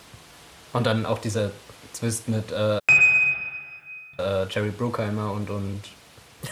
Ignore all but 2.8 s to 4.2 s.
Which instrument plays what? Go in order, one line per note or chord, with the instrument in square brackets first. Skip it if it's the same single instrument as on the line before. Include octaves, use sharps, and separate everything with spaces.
[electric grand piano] D#7